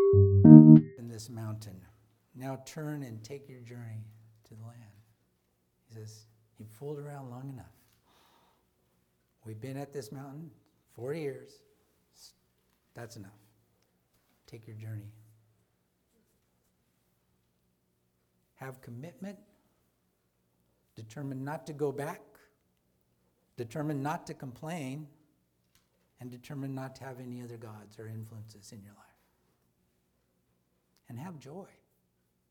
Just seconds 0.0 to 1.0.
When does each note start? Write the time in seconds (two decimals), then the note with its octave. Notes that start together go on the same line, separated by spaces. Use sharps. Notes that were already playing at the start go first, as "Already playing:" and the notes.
Already playing: G4
0.13 G2
0.44 D#3 A#3 D#4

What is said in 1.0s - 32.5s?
in this mountain. Now turn and take your journey to the land. He says, You've fooled around long enough. We've been at this mountain 40 years. That's enough. Take your journey. Have commitment. Determine not to go back. Determine not to complain. And determine not to have any other gods or influences in your life. And have joy.